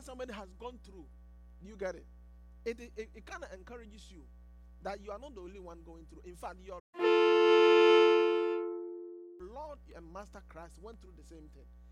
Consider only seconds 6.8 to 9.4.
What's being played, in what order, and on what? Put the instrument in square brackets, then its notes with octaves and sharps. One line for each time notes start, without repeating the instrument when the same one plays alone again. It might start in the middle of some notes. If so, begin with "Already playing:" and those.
[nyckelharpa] F4 A4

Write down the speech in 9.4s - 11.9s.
Lord and Master Christ went through the same thing.